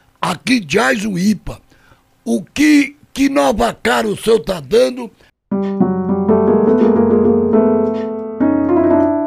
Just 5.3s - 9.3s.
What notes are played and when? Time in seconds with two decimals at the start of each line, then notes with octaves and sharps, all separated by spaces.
5.51 G3
5.80 F#3
6.09 G3
6.28 G3 A3
6.47 G#3 A#3
6.67 A3 B3
6.80 G#3 A#3
6.96 G#3 A#3
7.10 G#3 A#3
7.24 G#3 A#3
7.53 A3 B3
8.40 C#4 D#4
8.69 F4
8.76 E4
8.84 D#4
8.90 D4 E4